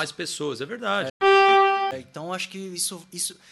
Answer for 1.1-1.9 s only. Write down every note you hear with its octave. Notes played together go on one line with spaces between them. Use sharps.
G4